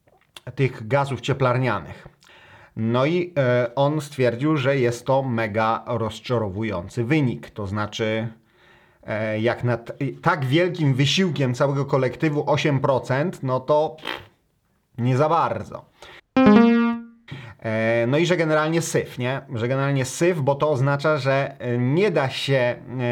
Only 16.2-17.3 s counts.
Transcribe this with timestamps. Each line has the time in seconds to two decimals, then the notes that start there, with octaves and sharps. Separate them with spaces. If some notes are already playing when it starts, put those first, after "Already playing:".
16.36 C4
16.46 G#3
16.56 A#3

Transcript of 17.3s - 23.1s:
E, no i że generalnie syf, nie? Że generalnie syf, bo to oznacza, że e, nie da się e,